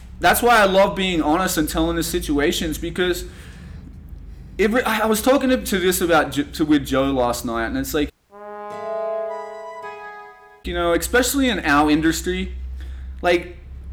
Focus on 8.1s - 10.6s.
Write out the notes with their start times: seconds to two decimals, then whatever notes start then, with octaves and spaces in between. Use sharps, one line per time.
8.32 G#3
8.70 A4 E5 F5
9.29 B5
9.82 G#4 F#5